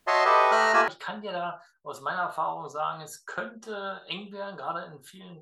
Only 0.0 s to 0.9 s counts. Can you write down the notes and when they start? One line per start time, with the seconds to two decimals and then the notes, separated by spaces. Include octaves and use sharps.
0.07 F#4 C#5 D#5 E5 A5 C6
0.25 G4 A4 B4 D#5 E5
0.52 A3 E5 A#5 F6 F#6
0.74 A3 A#3 F4 G4 G#5 E6